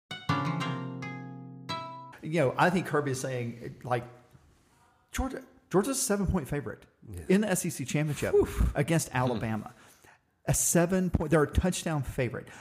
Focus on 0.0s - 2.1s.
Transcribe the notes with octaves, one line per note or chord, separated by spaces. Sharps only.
F#5
C#3 F3 A#3 B3 C#4 D4
E3 F3
C3 A#3 C4 A#4 F5
G#4
E4 E5